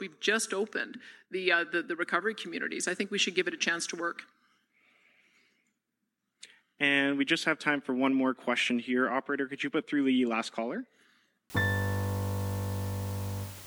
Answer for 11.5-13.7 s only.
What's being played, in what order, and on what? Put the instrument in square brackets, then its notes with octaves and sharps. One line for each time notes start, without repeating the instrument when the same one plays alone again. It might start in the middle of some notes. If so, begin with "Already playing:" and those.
[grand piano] G1 A6